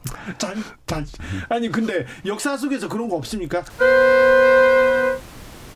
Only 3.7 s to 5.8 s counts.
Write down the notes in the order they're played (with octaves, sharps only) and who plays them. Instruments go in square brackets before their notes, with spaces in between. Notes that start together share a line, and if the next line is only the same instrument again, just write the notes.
[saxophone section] B3 B4 C5